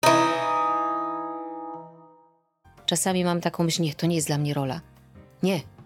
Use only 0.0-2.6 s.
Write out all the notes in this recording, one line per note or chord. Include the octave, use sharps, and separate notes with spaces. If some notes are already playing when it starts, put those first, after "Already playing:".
E3 D#4